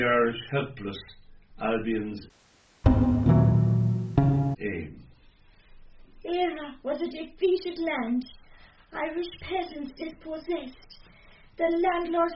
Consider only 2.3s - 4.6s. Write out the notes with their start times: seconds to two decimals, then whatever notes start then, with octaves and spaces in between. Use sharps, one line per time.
2.86 D#2 G#2 B3 C4
3.26 A#2 D#3 E3 F#3
4.18 C#3